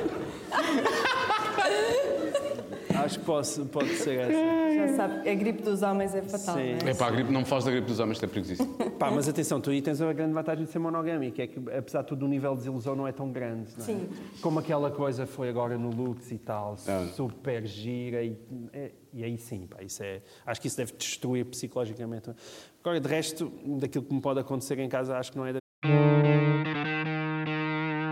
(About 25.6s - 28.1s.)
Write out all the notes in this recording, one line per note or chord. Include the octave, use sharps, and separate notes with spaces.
D3 D#3
D#3
D#3
D3
D#3
D#3
D#3